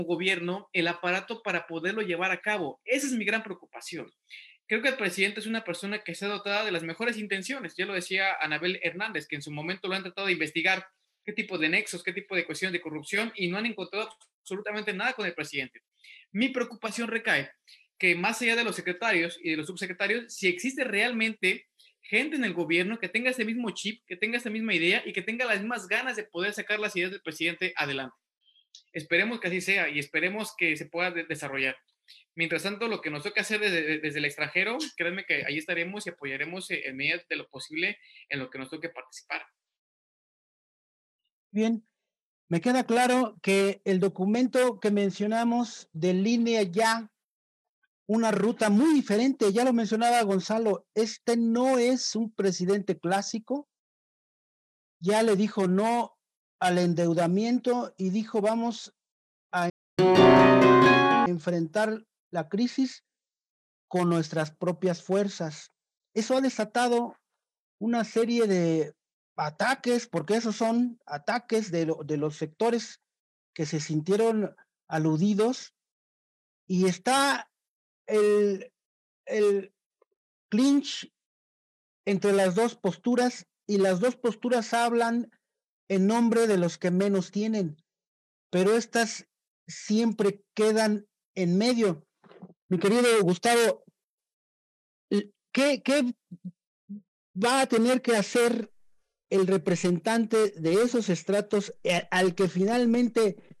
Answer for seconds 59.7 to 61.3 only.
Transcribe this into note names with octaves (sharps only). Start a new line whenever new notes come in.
F#3
C3 F#3 D4 A#5
G3 D#5
F#4 C5
C#4 F#4 G#5
A#3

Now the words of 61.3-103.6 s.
enfrentar la crisis con nuestras propias fuerzas. Eso ha desatado una serie de ataques, porque esos son ataques de, de los sectores que se sintieron aludidos, y está el, el clinch entre las dos posturas, y las dos posturas hablan en nombre de los que menos tienen, pero estas siempre quedan en medio mi querido Gustavo, ¿qué, va a tener que hacer el representante de esos estratos eh, al que finalmente